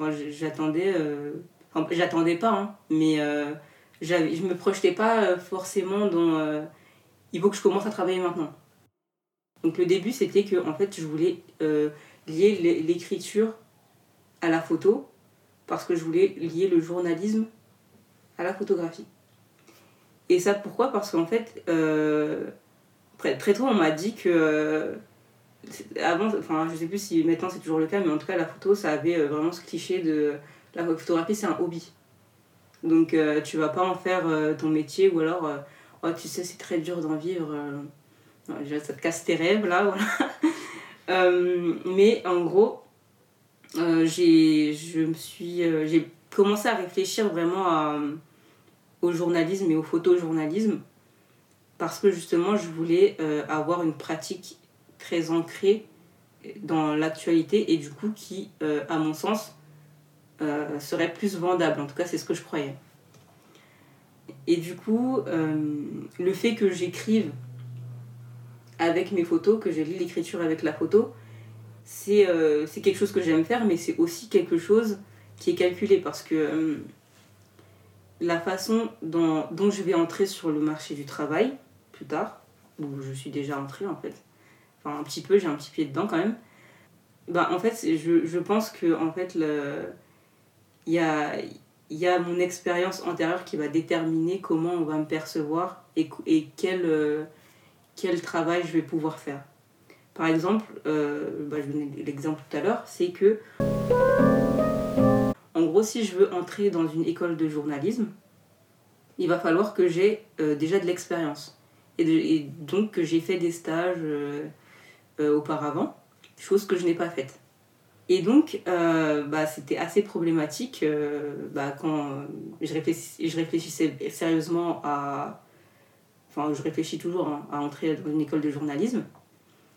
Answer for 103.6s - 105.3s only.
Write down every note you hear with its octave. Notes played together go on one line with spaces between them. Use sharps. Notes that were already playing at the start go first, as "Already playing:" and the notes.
Already playing: C3 E3 G#3 C#5
B4
C5
C#5
C#3 F#3 A3 C4 D5
D#5
B2 G#3 C4 D5